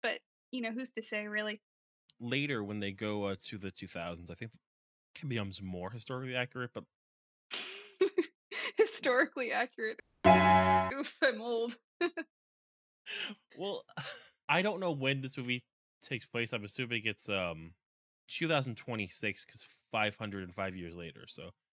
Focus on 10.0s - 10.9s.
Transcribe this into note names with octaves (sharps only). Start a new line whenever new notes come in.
F#2 E5 G#5